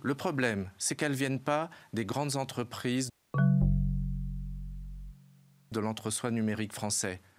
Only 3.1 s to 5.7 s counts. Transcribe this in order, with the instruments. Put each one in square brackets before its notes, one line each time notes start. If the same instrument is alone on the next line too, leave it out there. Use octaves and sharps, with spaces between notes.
[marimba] C#3 F#3
[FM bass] F#1